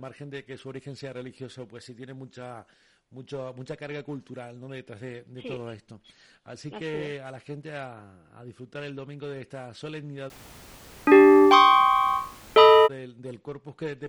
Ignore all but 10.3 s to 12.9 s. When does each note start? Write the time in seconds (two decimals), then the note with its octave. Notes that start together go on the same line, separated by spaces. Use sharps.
11.07 D4 G4
11.51 G5 C6 C#6 D#6
12.56 A4 D#5 B5 D#6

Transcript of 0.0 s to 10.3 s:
margen de que su origen sea religioso, pues sí tiene mucha mucho, mucha carga cultural ¿no? detrás de, todo esto. Así, que a la gente a, disfrutar el domingo de esta solemnidad